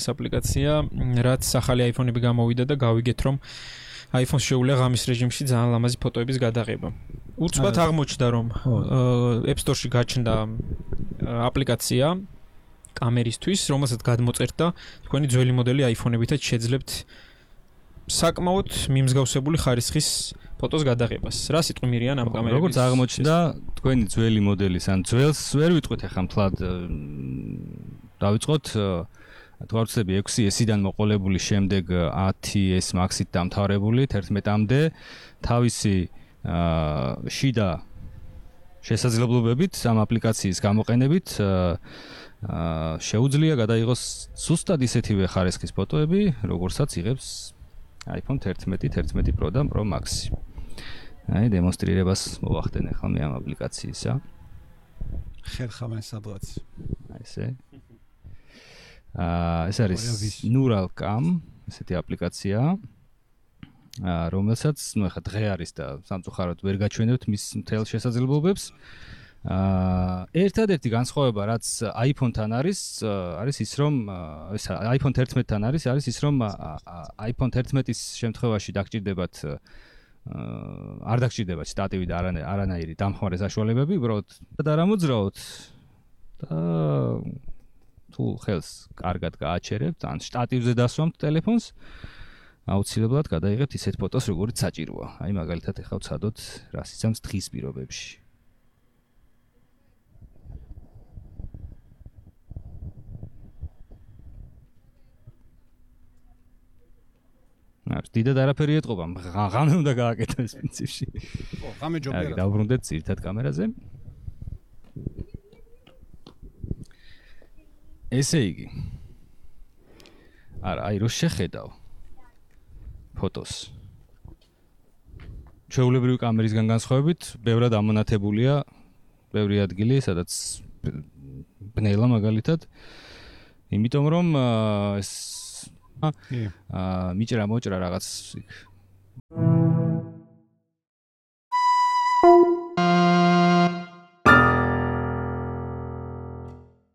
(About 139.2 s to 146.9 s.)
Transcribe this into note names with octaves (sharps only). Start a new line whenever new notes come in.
A2 C3 E3
B5
F4
F3
E1 D6 D#6 F6 A6